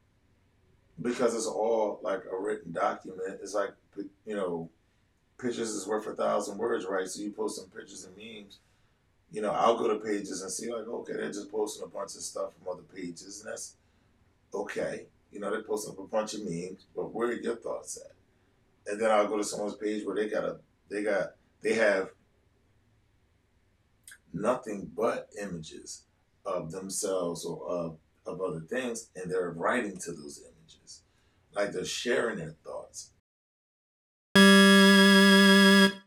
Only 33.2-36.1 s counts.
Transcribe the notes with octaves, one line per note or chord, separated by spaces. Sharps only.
G3 G#6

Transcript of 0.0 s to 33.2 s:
because it's all like a written document. It's like you know, pictures is worth a thousand words, right? So you post some pictures and memes. You know, I'll go to pages and see like, okay, they're just posting a bunch of stuff from other pages, and that's okay. You know, they're posting up a bunch of memes, but where are your thoughts at? And then I'll go to someone's page where they got a, they got, they have nothing but images of themselves or of, of other things, and they're writing to those images. Like they're sharing their thoughts.